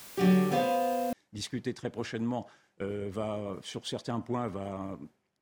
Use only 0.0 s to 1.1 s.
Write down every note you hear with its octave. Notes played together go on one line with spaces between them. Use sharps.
D3 F#3 G4
B3 C5 F5